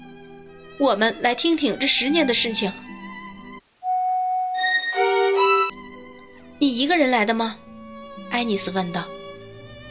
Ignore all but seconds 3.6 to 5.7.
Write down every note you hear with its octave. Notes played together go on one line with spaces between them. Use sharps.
F#5
A#6
G4 A#4 F#5
B5 E6